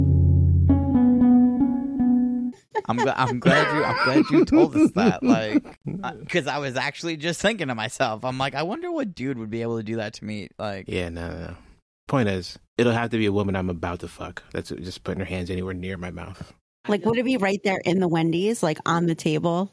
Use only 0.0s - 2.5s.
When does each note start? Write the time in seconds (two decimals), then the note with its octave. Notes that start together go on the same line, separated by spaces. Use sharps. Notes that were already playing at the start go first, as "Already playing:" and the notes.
Already playing: F2 C#3 C#4
0.69 C#4
0.94 B3
1.21 B3
1.60 C#4
2.00 B3